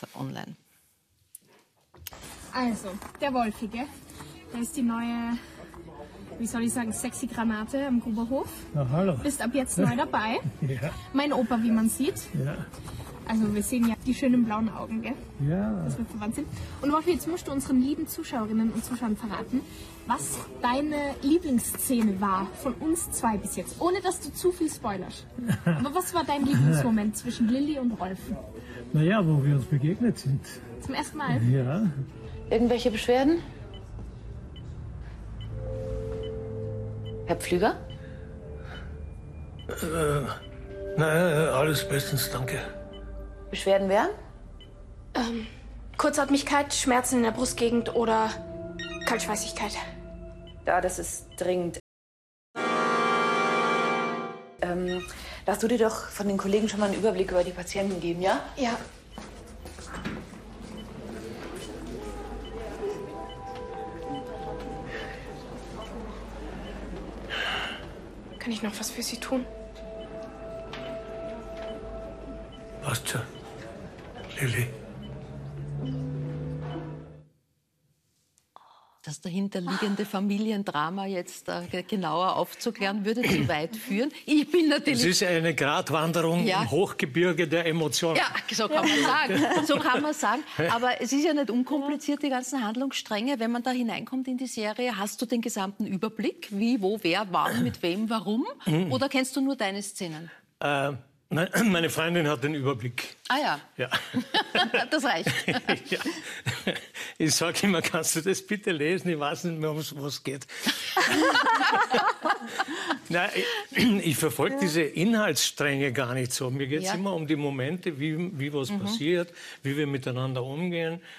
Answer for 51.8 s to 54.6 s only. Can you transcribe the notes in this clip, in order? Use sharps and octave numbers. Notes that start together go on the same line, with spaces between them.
B2 D#3 F3 G#3 A#3 G4